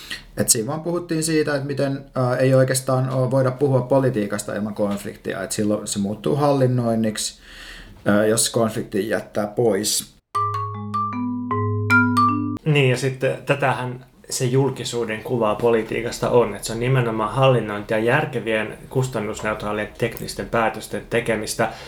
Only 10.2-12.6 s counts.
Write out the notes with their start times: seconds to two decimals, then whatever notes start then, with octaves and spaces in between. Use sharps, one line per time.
10.35 G#2 D6
10.54 C#6
10.74 G#3
10.94 D6
11.13 B3
11.51 G#2
11.90 B3 F6
12.17 D6
12.29 D4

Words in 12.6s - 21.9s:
Niin, ja sitten tätähän se julkisuuden kuva politiikasta on, että se on nimenomaan hallinnointia järkevien kustannusneutraalien teknisten päätösten tekemistä.